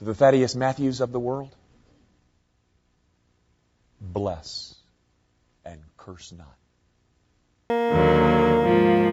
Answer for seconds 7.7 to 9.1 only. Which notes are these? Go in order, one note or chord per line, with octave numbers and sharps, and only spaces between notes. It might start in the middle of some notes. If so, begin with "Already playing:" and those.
Already playing: A#3
D#2 D3 F#3
G#2 F3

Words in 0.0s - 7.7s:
the Thaddeus Matthews of the world? Bless and curse not.